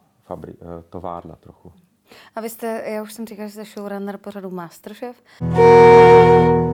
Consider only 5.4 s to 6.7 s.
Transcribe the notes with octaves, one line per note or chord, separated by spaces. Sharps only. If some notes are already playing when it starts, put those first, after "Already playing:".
Already playing: E2 B2
F#4 A#4